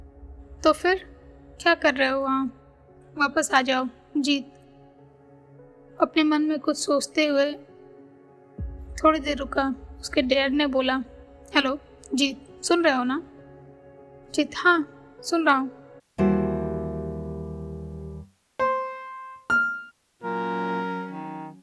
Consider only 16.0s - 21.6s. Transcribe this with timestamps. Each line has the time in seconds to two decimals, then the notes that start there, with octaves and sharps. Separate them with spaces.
16.18 D#2 E3 G3 E4 F#4 C5
18.59 C5
19.50 F6
20.23 A#2 F#3 C#4 A#4
21.11 D#3